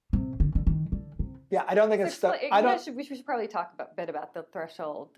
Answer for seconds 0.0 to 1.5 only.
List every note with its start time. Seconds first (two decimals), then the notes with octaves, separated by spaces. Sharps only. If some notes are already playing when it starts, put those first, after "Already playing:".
0.13 C3
0.40 D3
0.55 D3
0.67 D#3
0.92 D3
1.19 C3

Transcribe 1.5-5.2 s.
Yeah, I don't think So it's. Sto- expla- I don't. should, we should probably talk a bit about the threshold.